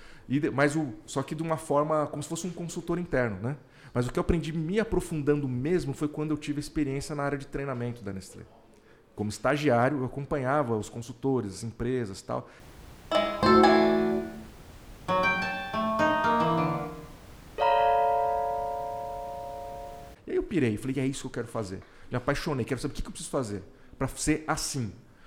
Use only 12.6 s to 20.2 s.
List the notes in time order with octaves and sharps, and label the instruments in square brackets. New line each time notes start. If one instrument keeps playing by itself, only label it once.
[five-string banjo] G#3 E4
[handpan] A3 E4 F#4 [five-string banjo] A4 C5
[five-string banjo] E3 D4 G#5
[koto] F#3
G5
A5
A3
D#4
A#3
E3
D3
[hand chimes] A4 C#5 D5 F5 A#5 B5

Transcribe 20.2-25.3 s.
E aí eu pirei, falei, é isso que eu quero fazer. Me apaixonei, quero saber o que eu preciso fazer para ser assim.